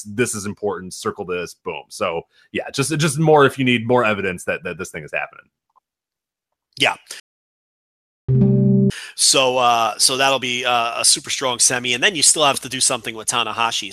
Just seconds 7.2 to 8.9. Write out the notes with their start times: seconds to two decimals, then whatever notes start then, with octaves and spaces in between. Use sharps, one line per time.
8.29 C3
8.35 A3
8.41 G3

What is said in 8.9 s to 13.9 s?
so uh, so that'll be uh, a super strong semi, and then you still have to do something with Tanahashi.